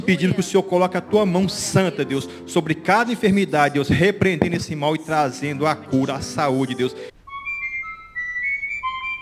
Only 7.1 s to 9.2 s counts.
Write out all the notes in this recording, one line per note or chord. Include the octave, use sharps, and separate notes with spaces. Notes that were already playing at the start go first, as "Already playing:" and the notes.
C#6
D7
C7
E6
B6
C#7
D7
C6
D7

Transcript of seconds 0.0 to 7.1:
pedindo que o Senhor coloque a tua mão santa, Deus, sobre cada enfermidade, Deus, repreendendo esse mal e trazendo a cura, a saúde, Deus.